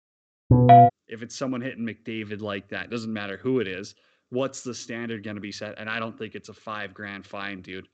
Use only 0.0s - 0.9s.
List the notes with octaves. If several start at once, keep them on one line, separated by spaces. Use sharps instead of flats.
B2
F5